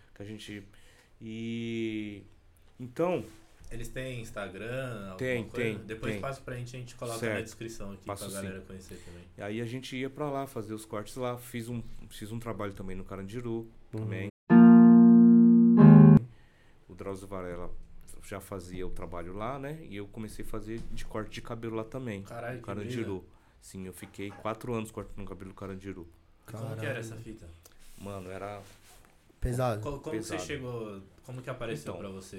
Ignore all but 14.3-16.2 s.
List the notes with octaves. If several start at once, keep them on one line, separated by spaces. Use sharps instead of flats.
F3 A#3 F4
D#2 D#3 G#3